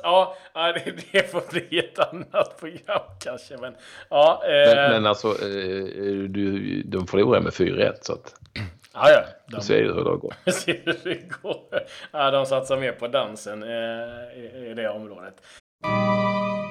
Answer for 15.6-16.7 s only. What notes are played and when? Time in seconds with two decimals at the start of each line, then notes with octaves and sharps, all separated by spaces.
15.84 A#1 D#3 G3 G4 D#5 B5 D6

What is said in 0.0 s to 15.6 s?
Ja, ja det, får bli ett annat program kanske. Men, ja, eh... men, men alltså, eh, du, de förlorade med 4-1 så att... Ja, ja. De, ser ju hur det går. ser hur det går. Ja, de satsar mer på dansen eh, i, i, det området.